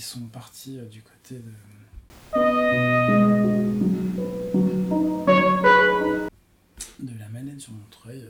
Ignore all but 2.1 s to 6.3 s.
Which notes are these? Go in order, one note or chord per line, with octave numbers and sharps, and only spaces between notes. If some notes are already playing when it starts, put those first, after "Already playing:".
B3 D#5
B2
G#3
F#4
F#3
B4
F#3
D#4
F#3 C#5
G#4 B4
D#4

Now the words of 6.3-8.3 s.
de, la Madeleine sur Montreuil,